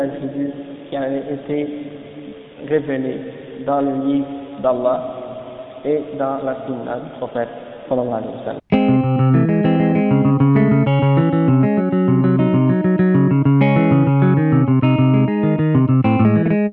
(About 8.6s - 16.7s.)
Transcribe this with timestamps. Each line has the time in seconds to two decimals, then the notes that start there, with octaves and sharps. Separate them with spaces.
8.72 G#3 C4
8.88 C3
9.04 C3
9.19 C3
9.34 E3 A3
9.49 G#3
9.64 E3 C4
9.80 G#3
9.95 G#3
10.11 C#3
10.25 C#3
10.40 C#3
10.55 G#3 A3
10.71 C#3
10.86 C#3 C#4
11.02 C#3
11.17 E3
11.33 E3
11.48 C3
11.63 G#3
11.77 F#3
11.92 F#3
12.08 C3
12.24 F#3
12.39 F#3 D#4
12.54 C3
12.69 F#3
12.84 F#3
12.99 F#3
13.15 C#3
13.31 C#3
13.45 C#3
13.61 G#3 C#4
13.76 E3
13.91 C#3
14.07 C#3
14.22 F#3
14.37 D#3
14.52 C3
14.68 C3
14.82 C3 D#4
14.98 C3
15.14 G#3
15.28 G#3
15.43 D#3
15.59 D#3
15.75 C3
15.89 C3
16.04 A2 C4
16.19 A2
16.25 G#3
16.36 E3
16.46 A3
16.50 G#3